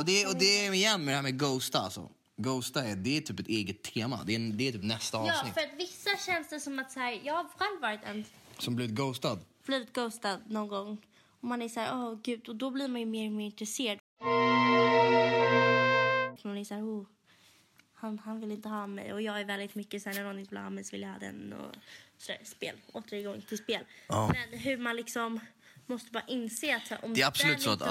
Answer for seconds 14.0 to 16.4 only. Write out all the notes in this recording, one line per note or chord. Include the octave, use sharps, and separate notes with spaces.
B2 A#4 E5 C6
C5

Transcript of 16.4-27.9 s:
För man är så här, oh, han, han vill inte ha mig. Och jag är väldigt mycket så här, när någon inte vill ha mig så vill jag ha den. Och så där, spel. Återgång till spel. Ja. Men hur man liksom måste bara inse att så här, om Det är absolut den så att inte hör